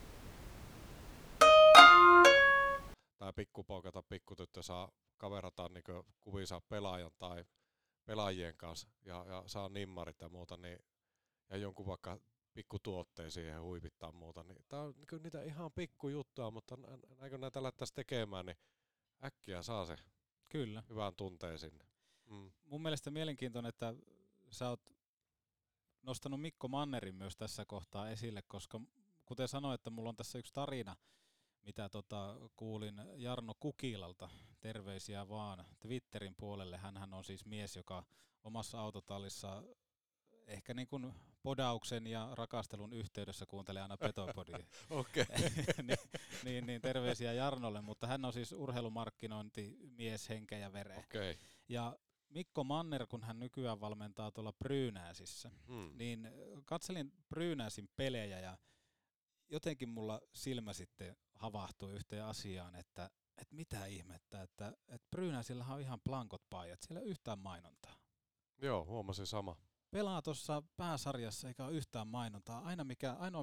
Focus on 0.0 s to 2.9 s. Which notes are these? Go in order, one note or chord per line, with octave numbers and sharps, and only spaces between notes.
D#5
F4 F5 D#6
C#5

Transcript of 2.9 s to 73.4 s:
tämä pikkupoika tai pikkutyttö saa kaverata niin kuvinsa pelaajan tai pelaajien kanssa ja, ja saa nimmarit ja muuta, niin, ja jonkun vaikka pikkutuotteen siihen huipittaa muuta, niin tämä on niin niitä ihan pikkujuttuja, mutta näinkö näitä lähtäisi tekemään, niin äkkiä saa se Kyllä. hyvän tunteen sinne. Mm. Mun mielestä mielenkiintoinen, että sä oot nostanut Mikko Mannerin myös tässä kohtaa esille, koska kuten sanoin, että mulla on tässä yksi tarina, mitä tota, kuulin Jarno Kukilalta, terveisiä vaan Twitterin puolelle. hän on siis mies, joka omassa autotallissa ehkä niin kuin podauksen ja rakastelun yhteydessä kuuntelee aina Petopodia. Okei. niin, niin, niin, terveisiä Jarnolle, mutta hän on siis urheilumarkkinointimies henkeä ja vereä. Okay. Ja Mikko Manner, kun hän nykyään valmentaa tuolla Brynäsissä, hmm. niin katselin Brynäsin pelejä ja jotenkin mulla silmä sitten havahtui yhteen asiaan, että, että mitä ihmettä, että, että Brynäsillä on ihan plankot paijat, siellä ei ole yhtään mainontaa. Joo, huomasin sama. Pelaa tuossa pääsarjassa eikä ole yhtään mainontaa. Aina mikä, ainoa